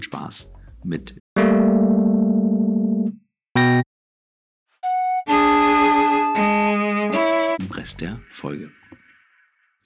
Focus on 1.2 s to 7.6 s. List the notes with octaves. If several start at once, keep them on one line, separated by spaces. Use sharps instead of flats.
G3 A3 A#3
B2 G5 A#6
F#5
D4 G#4 A5
G#3
E4 C#5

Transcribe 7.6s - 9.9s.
dem Rest der Folge.